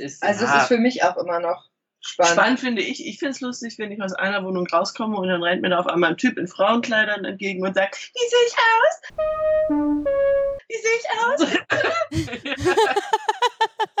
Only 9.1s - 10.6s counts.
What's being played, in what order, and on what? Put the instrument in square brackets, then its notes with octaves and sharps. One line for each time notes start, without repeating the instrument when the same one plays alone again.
[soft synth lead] D#5
D4
C#5